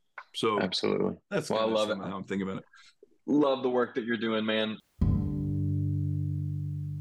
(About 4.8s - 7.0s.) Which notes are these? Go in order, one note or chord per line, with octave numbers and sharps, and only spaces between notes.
G2 D3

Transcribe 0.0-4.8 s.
So absolutely, that's well, I love it. How I'm thinking about it love the work that you're doing, man.